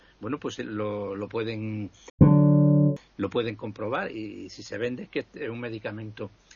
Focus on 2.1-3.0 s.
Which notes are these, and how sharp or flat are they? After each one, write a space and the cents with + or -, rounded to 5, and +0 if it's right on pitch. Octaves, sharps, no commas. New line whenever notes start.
D3 +0 F#3 +0